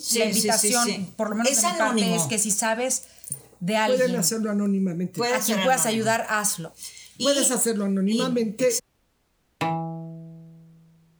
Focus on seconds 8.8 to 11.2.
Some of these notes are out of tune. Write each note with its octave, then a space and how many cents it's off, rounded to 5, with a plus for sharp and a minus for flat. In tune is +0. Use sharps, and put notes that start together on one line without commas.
E3 -10